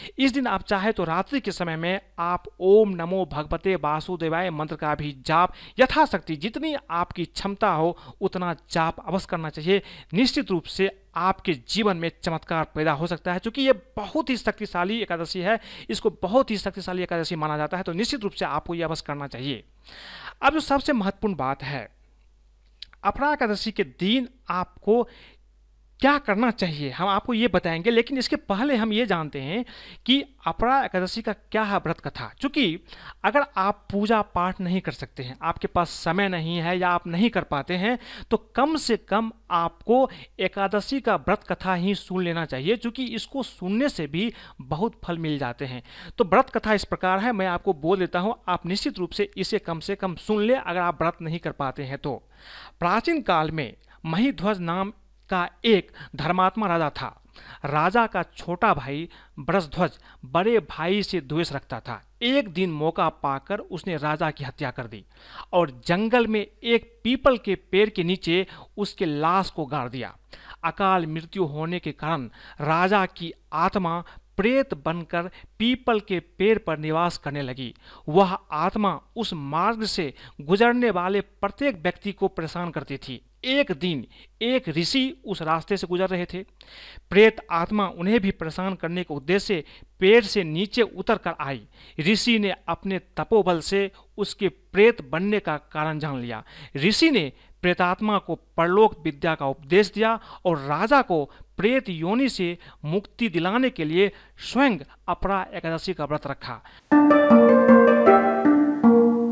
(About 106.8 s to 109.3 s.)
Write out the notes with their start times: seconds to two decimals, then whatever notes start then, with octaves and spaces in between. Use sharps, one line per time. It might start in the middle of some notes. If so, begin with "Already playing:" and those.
106.92 D4 A5
107.10 D5
107.30 A#3 D5
107.49 C5
107.68 A#3 C5
107.87 D5
108.06 G4 E5
108.45 D4
108.84 A#3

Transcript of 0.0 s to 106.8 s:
इस दिन आप चाहे तो रात्रि के समय में आप ओम नमो भगवते वासुदेवाय मंत्र का भी जाप यथाशक्ति जितनी आपकी क्षमता हो, उतना जाप अवश्य करना चाहिए। निश्चित रूप से आपके जीवन में चमत्कार पैदा हो सकता है। क्योंकि ये बहुत ही शक्तिशाली एकादशी है, इसको बहुत ही शक्तिशाली एकादशी माना जाता है तो निश्चित रूप से आपको ये अवश्य करना चाहिए। अब जो सबसे महत्वपूर्ण बात है अपरा एकादशी के दिन आपको क्या करना चाहिए? हम आपको ये बताएँगे, लेकिन इसके पहले हम ये जानते हैं कि अपरा एकादशी का क्या है व्रत कथा। चूँकि अगर आप पूजा पाठ नहीं कर सकते हैं, आपके पास समय नहीं है या आप नहीं कर पाते हैं तो कम से कम आपको एकादशी का व्रत कथा ही सुन लेना चाहिए क्योंकि इसको सुनने से भी बहुत फल मिल जाते हैं। तो व्रत कथा इस प्रकार है, मैं आपको बोल देता हूँ, आप निश्चित रूप से इसे कम से कम सुन लें, अगर आप व्रत नहीं कर पाते हैं तो। प्राचीन काल में महीध्वज नाम का एक धर्मात्मा राजा था। राजा का छोटा भाई ब्रजध्वज बड़े भाई से द्वेष रखता था। एक दिन मौका पाकर उसने राजा की हत्या कर दी और जंगल में एक पीपल के पेड़ के नीचे उसके लाश को गाड़ दिया। अकाल मृत्यु होने के कारण राजा की आत्मा प्रेत बनकर पीपल के पेड़ पर निवास करने लगी। वह आत्मा उस मार्ग से गुजरने वाले प्रत्येक व्यक्ति को परेशान करती थी। एक दिन एक ऋषि उस रास्ते से गुजर रहे थे। प्रेत आत्मा उन्हें भी परेशान करने के उद्देश्य पेड़ से नीचे उतर कर आई। ऋषि ने अपने तपोबल से उसके प्रेत बनने का कारण जान लिया। ऋषि ने प्रेतात्मा को परलोक विद्या का उपदेश दिया और राजा को प्रेत योनि से मुक्ति दिलाने के लिए स्वयं अपरा एकादशी का व्रत रखा।